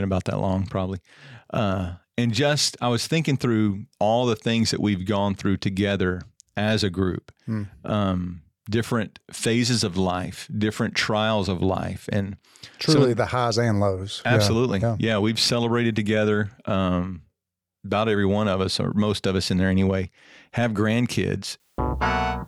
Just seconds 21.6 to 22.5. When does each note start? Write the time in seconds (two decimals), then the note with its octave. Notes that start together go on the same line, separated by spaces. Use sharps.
21.78 G1 C2 B2
22.01 B2 F#3 A3 A#3 F#5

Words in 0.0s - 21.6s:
about that long probably. Uh and just I was thinking through all the things that we've gone through together as a group. Hmm. Um different phases of life, different trials of life and Truly the highs and lows. Absolutely. yeah. Yeah. we've celebrated together. Um, about every one of us, or most of us in there anyway, have grandkids,